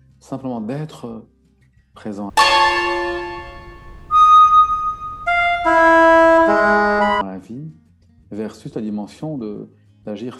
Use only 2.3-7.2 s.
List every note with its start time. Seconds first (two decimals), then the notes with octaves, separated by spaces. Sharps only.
2.37 F4 C#5 A5
4.11 D#6
5.27 F5
5.65 E4
6.47 G#3
7.01 B5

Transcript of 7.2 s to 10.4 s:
à la vie versus la dimension d'agir,